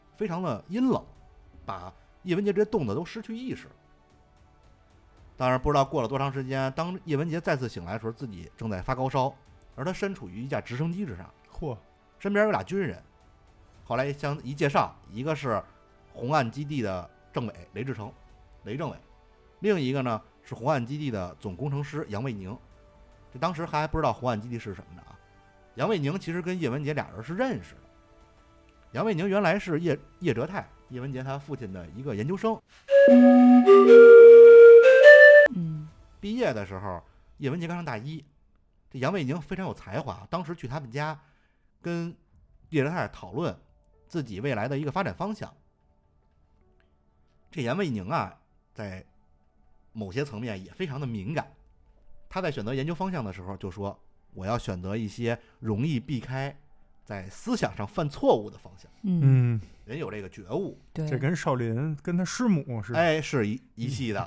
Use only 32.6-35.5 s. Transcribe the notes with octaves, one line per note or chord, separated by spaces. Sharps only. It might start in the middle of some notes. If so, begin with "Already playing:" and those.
C#5
B3
G4
A#4
C5
D5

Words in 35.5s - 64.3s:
嗯毕业的时候，叶文洁刚上大一，这杨卫宁非常有才华，当时去他们家跟叶仁泰讨论自己未来的一个发展方向。这杨卫宁啊，在某些层面也非常的敏感，他在选择研究方向的时候就说：“我要选择一些容易避开在思想上犯错误的方向。嗯，嗯，”人有这个觉悟，对，这跟少林跟他师母是，哎，是一一系的。